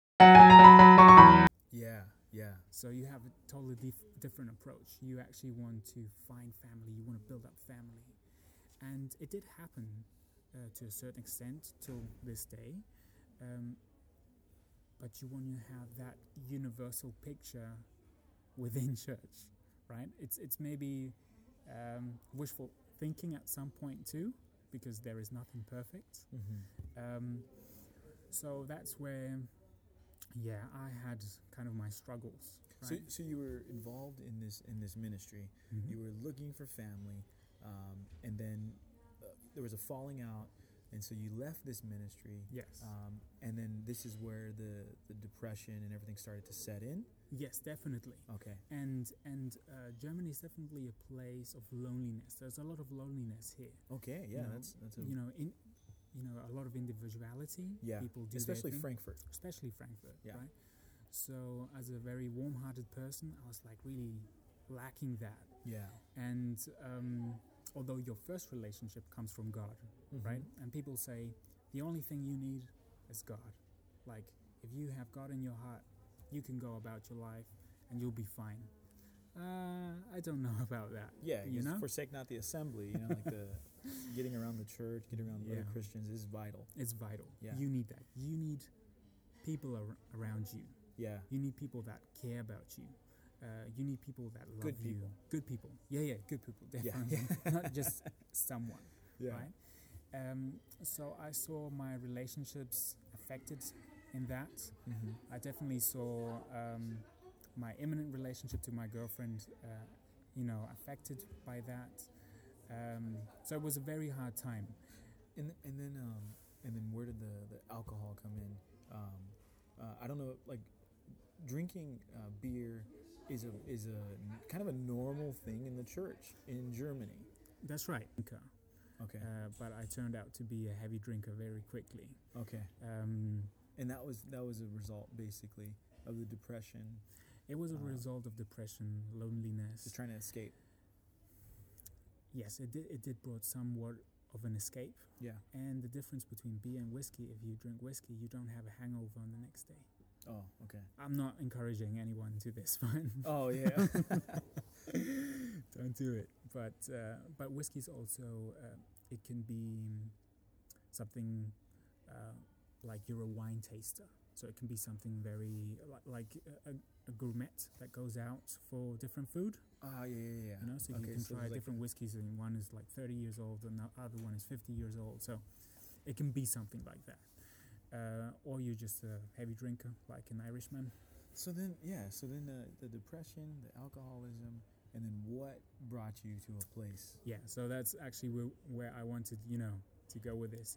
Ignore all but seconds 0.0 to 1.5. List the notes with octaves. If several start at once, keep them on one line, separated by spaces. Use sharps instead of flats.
F#3 F#5
F#3 G#5
A#5
F#3
B5
F#3 B5
F#3 C#6
C#6
E2 B5